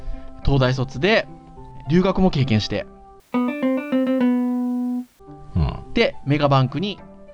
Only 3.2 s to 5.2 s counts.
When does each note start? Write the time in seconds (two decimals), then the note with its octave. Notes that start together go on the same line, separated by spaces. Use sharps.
3.34 B3
3.48 D4
3.63 C4
3.77 D4
3.92 C4
4.07 C4
4.21 B3